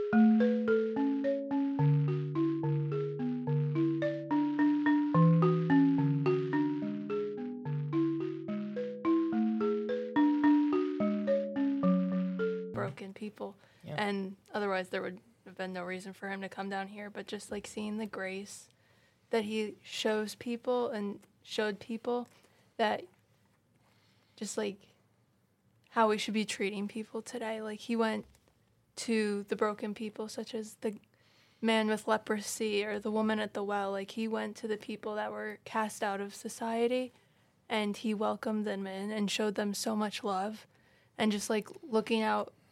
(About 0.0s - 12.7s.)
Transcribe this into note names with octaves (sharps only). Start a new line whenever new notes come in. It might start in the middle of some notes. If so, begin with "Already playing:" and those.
Already playing: G#4
A3
B4
A4
C#4
C#5
C#4
D3
F#4
E4
D3
G#4
B3
D3
E4
D5
D4
D4
D4
E3
F#4
C#4
D3
F#4
D4
G#3
G#4
B3
D3
E4
F#4
G#3
B4
E4
A3
G#4
B4
D4
D4
F#4
G#3
C#5
C#4
F#3
F#3
A4